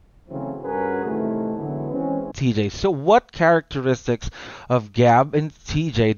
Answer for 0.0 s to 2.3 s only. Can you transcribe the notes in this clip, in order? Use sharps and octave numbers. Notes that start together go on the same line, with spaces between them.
C#3 E3 F#3 A3 C4
G2 C#4 F#4 G#4 A#4 B4
A2 C3 D#3 E3 A3
D3 E3 F#3 G#3 B3 E4
E3 G#3 C4 C#4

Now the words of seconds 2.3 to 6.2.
TJ. So what characteristics of Gab and TJ